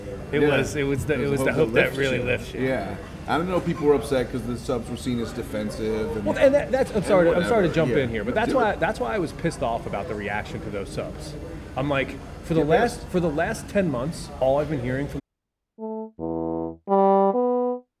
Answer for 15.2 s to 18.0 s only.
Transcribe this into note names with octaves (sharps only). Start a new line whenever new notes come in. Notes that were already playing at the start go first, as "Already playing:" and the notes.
A3
E2
G3
B3